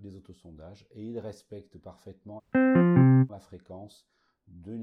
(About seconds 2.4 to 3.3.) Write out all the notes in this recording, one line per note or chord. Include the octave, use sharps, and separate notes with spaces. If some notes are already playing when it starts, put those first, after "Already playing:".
C4
F3
C3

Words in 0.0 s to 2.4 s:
des autosondages et il respecte parfaitement